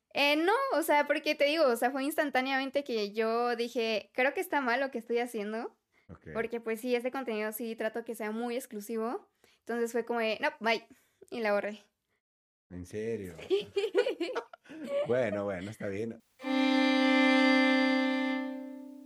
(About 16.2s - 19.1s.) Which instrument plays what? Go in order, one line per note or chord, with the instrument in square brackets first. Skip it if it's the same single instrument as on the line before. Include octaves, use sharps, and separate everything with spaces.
[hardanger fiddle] C4 D4